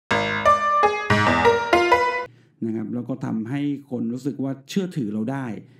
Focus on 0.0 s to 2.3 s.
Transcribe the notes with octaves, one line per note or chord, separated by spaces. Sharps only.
G#1
D5
G#4
G#2
E2
A#4
F4
B4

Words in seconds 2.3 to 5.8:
นะครับ แล้วก็ทำให้คนรู้สึกว่าเชื่อถือเราได้